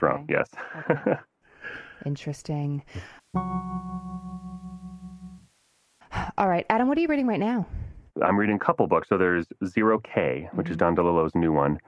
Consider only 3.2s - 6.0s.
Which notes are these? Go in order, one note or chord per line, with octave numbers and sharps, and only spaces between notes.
C#2 F3 F#3 F#5 C#6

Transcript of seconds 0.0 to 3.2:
thrown. Yes. Okay. Interesting.